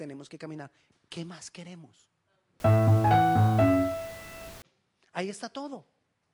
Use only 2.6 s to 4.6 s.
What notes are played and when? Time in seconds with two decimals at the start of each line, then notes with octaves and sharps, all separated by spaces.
2.64 A2 E5
2.87 A2
3.04 G#5
3.11 E3 F#5
3.35 A2
3.59 F#2 E5